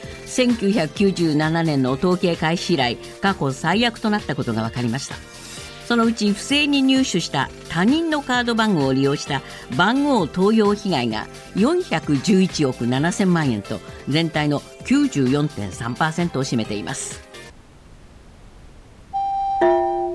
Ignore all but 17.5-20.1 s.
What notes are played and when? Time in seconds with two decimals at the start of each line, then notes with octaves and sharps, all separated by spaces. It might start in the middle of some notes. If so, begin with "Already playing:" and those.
19.13 G5
19.61 F4 E5